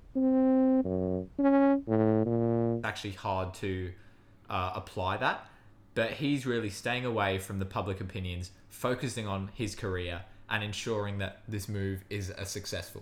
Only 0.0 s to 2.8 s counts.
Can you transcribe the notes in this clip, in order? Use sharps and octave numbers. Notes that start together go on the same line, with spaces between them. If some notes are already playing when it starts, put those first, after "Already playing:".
C4
F#2
C#4
A2
A#2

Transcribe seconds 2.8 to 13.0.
actually hard to uh, apply that. But he's really staying away from the public opinions, focusing on his career, and ensuring that this move is a successful